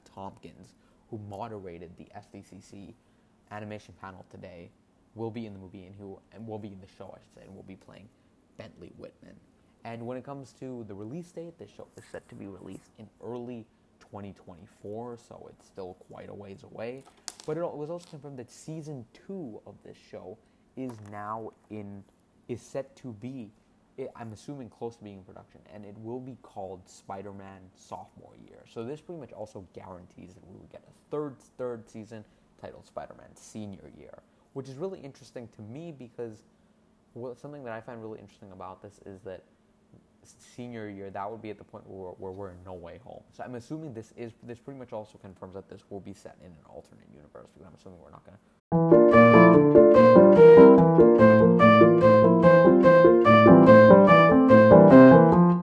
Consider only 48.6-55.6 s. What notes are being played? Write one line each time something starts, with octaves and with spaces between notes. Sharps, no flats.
E3
A#3 D4 F4
A#2 D5
F3 A3 E4
D3
A3 D4 F4
A#2 C5
G3 D4 F4
E3 A#4
G3 C4 E4
E3
A#3 D4 F4
A2 C5
F3 A#3
A2 D5
E3 A#3 F4
A2 C5
F3 A#3 E4
E3 C5
G3 C4 F4
E3 C5
A#3 F4
A2 D5
E3 G3 C4 F4
A2 C5
G3 D4
E3 D5
A3 C4
A2 C5
E3 G3 A#3 D4
C3 C5
E3 A#3
F3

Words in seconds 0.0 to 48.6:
Tompkins, who moderated the SDCC animation panel today, will be in the movie and who and will be in the show, I should say, and will be playing Bentley Wittman. And when it comes to the release date, this show is set to be released in early 2024, so it's still quite a ways away. But it was also confirmed that season two of this show is now in is set to be I'm assuming close to being in production, and it will be called Spider-Man Sophomore Year. So this pretty much also guarantees that we will get a third third season titled Spider-Man Senior Year, which is really interesting to me because well, something that I find really interesting about this is that senior year, that would be at the point where, where we're in no way home. So I'm assuming this is this pretty much also confirms that this will be set in an alternate universe because I'm assuming we're not going to